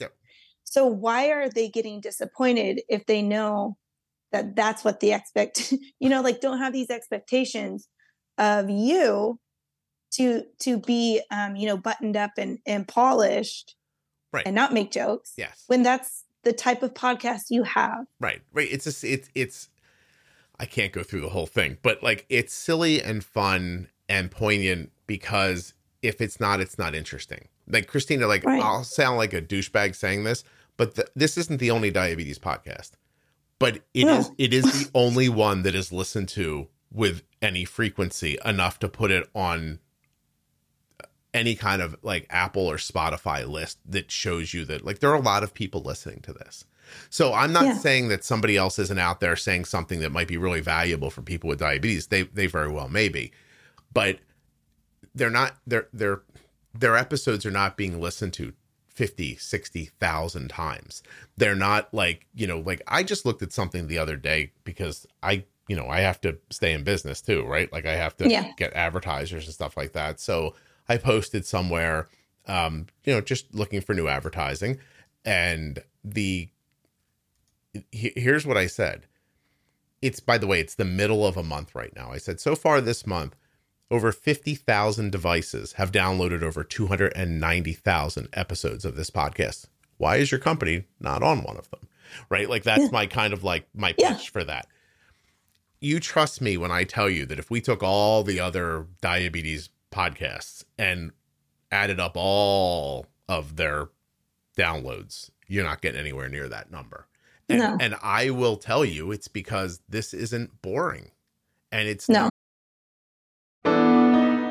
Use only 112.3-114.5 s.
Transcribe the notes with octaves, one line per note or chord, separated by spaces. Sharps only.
E3 B3 D4 A4
D#4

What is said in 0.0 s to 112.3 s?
Yep. So why are they getting disappointed if they know that that's what the expect, you know, like don't have these expectations of you to to be um you know buttoned up and and polished Right. and not make jokes Yes. when that's the type of podcast you have Right, right. It's a, it's it's. I can't go through the whole thing, but like it's silly and fun and poignant because if it's not, it's not interesting. Like Christina, like Right. I'll sound like a douchebag saying this, but th- this isn't the only diabetes podcast. But it is No. it is the only one that is listened to with any frequency enough to put it on any kind of like Apple or Spotify list that shows you that like there are a lot of people listening to this. So I'm not Yeah. saying that somebody else isn't out there saying something that might be really valuable for people with diabetes. They they very well may be. But they're not their their their episodes are not being listened to 50, 60,000 times. They're not like, you know, like I just looked at something the other day because I, you know, I have to stay in business too, right? Like I have to Yeah. get advertisers and stuff like that. So I posted somewhere, um, you know, just looking for new advertising. And the, he- here's what I said. It's, by the way, it's the middle of a month right now. I said, so far this month, over 50,000 devices have downloaded over 290,000 episodes of this podcast. Why is your company not on one of them? Right? Like that's Yeah. my kind of like my pitch Yeah. for that. You trust me when I tell you that if we took all the other diabetes podcasts and added up all of their downloads, you're not getting anywhere near that number. And, No. and I will tell you it's because this isn't boring and it's No.